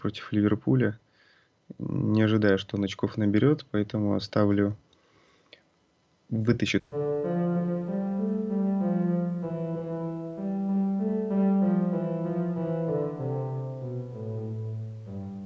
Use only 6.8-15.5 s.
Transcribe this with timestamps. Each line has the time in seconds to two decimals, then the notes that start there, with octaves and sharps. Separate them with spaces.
6.92 D3
7.24 F3
7.56 F3
7.87 G3
8.18 A3
8.50 G3
8.81 F3
9.43 E3
9.75 E3
10.37 G3
10.68 G3
10.99 A3
11.30 G3
11.62 F3
11.93 E3
12.25 F3
12.56 E3
12.87 D3
13.19 C3
13.81 B2
14.12 A2
15.06 G2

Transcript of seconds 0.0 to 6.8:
против Ливерпуля не ожидаю, что он очков наберет, поэтому оставлю вытащу,